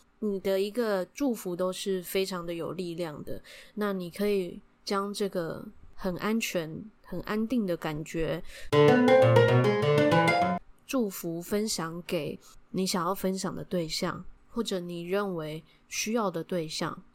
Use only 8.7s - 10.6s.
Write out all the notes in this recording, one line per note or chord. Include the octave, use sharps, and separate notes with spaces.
D3
B3
C4
A#2
A#4
B2
G#3
D3
D4
E3
F5
F#2